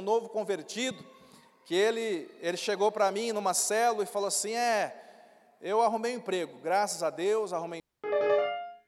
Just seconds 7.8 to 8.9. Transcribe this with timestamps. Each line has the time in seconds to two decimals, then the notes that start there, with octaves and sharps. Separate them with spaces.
8.04 G#4
8.12 D5
8.21 G#4
8.30 D5
8.38 F5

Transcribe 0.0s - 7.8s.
novo convertido, que ele, ele chegou para mim numa célula e falou assim: É, eu arrumei um emprego, graças a Deus, arrumei